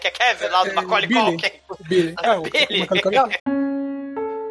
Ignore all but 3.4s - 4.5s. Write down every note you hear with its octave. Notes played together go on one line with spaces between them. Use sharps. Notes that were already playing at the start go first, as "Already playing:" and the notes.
C#4
A4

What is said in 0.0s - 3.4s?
Que é Kevin lá do Macaulay Billy. Culkin. Billy. É, o Billy. Macaulay.